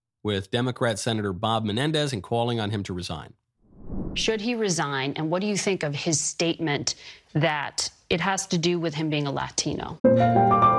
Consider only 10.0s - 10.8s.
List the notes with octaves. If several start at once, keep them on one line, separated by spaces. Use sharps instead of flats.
A#2 C5
F5
G3 G5
D6
D6